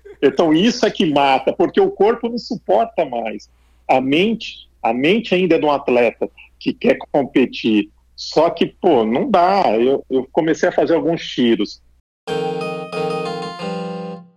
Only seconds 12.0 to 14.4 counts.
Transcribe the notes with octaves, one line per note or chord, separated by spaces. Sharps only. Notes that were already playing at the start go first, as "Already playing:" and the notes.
F2 D#3 G5
D#5
F2 D#3 D#5
D#5
F4
F4
G2 F3